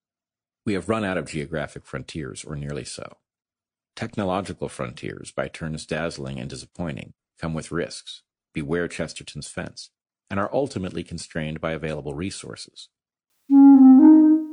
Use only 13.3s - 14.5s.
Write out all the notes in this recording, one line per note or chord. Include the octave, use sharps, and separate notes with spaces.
C#4
C4
D#4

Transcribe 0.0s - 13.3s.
We have run out of geographic frontiers, or nearly so. Technological frontiers, by turns dazzling and disappointing, come with risks. Beware Chesterton's fence, and are ultimately constrained by available resources.